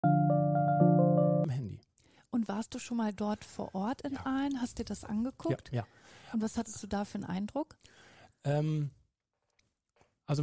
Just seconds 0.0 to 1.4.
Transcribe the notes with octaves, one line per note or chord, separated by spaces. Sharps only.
D3 F3 D4 F5
D5
F5
F5
D3 F3 D4 D5
C5
D5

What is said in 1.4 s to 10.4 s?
dem Handy. Und warst du schon mal dort vor Ort in Ja. Aalen? Hast dir das angeguckt? Ja, ja. Und was hattest du da für einen Eindruck? Ähm, also